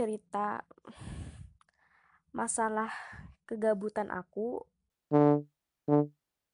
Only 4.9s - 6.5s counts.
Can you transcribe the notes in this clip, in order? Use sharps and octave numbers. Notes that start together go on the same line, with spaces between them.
D3
D3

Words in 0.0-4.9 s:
cerita masalah kegabutan aku